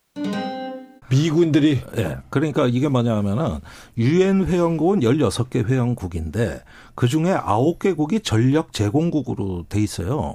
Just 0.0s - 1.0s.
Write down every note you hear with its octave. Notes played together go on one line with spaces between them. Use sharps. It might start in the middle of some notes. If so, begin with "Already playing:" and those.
D4
G#3
C4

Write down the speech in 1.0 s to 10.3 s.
미군들이 예. 그러니까 이게 뭐냐면은 유엔 회원국은 16개 회원국인데 그 중에 9개국이 전력 제공국으로 돼 있어요.